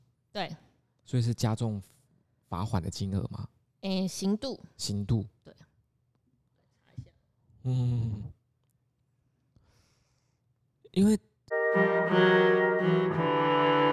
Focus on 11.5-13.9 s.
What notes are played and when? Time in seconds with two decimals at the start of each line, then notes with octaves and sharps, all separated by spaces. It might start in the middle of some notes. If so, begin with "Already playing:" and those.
Already playing: G4 A#4 D#5
11.72 F3 G3
12.07 E3 F#3 G4 A#4 D#5
12.79 E3 F#3 E4 G4 C5
13.14 D3 E3
13.51 E4 G4 C5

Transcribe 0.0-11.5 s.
对，所以是加重罚款的金额吗？哎、欸，刑度，刑度，对，嗯，因为。